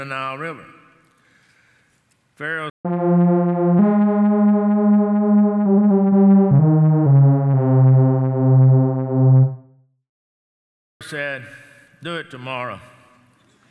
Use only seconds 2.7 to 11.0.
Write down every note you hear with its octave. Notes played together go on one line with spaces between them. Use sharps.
F3
G#3
G3
G#3
G3
G3
C#3
D#3
C#3
C3